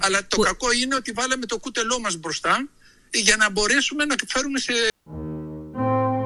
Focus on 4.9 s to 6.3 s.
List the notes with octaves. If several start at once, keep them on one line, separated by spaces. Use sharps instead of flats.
D#2
A2 C4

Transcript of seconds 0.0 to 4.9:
Αλλά το Που- κακό είναι ότι βάλαμε το κούτελό μας μπροστά για να μπορέσουμε να φέρουμε σε